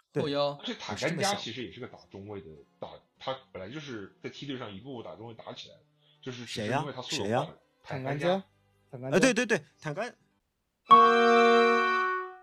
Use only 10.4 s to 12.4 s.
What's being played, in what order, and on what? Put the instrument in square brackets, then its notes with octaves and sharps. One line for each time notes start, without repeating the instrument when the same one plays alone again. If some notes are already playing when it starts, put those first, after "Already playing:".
[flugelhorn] A#3 [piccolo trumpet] F#4 [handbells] C#6 [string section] D6 E6 G6